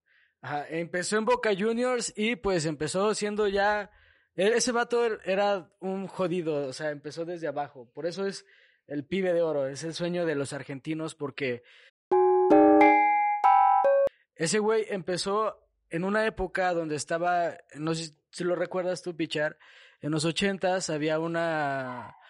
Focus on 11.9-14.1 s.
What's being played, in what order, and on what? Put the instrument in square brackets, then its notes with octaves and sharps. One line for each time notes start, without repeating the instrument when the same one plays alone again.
[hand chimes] F#4 G#5
D#4 G#4 D5 G5
G#5 C7 D7
G5 G#5 B5 E6
C#5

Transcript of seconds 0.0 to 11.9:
Ajá, empezó en Boca Juniors y pues empezó siendo ya... e- Ese vato er- era un jodido, o sea, empezó desde abajo. Por eso es el pibe de oro, es el sueño de los argentinos porque